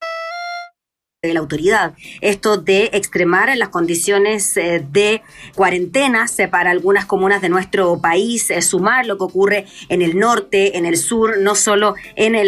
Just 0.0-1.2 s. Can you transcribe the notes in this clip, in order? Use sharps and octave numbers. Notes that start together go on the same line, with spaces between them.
E5
F5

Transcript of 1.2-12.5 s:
de la autoridad. Esto de extremar las condiciones eh, de cuarentena para algunas comunas de nuestro país, eh, sumar lo que ocurre en el norte, en el sur, no solo en